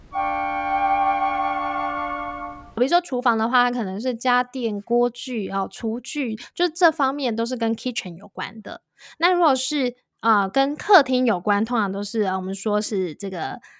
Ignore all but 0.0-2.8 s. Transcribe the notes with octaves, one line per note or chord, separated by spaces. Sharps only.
D4 F5 G5 C#6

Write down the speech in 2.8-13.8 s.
比如说厨房的话，可能是家电、锅具、哦厨具，就这方面都是跟 kitchen 有关的。那如果是啊、跟客厅有关，通常都是、呃我们说是这个